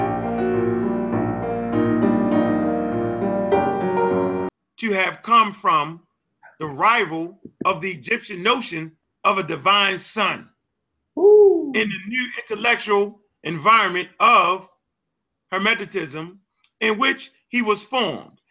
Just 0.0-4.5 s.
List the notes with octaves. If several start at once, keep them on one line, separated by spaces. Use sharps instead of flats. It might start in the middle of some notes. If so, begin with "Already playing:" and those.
Already playing: A#1 G4
A#3
F#4
A#2
G3
A#1
A#3
A#2 D#4
G3 D4
A#1 D#4
A#3
A#2
G3
F#1 G4
F#3
A#4
F#2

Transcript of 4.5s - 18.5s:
to have come from the rival of the Egyptian notion of a divine sun Woo. in the new intellectual environment of Hermeticism in which he was formed.